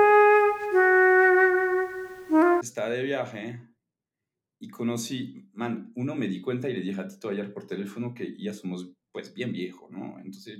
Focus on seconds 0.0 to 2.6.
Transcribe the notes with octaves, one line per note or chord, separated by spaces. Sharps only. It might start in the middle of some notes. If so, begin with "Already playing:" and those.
Already playing: G#4
F#4
D#4
F4